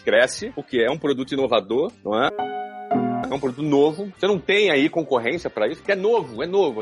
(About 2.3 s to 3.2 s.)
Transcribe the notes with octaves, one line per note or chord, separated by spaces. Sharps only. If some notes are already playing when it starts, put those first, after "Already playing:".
Already playing: G#3
F#5
B2 G#3 F5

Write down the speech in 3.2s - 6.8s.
É um produto novo. Você não tem aí concorrência pra isso, porque é novo, é novo.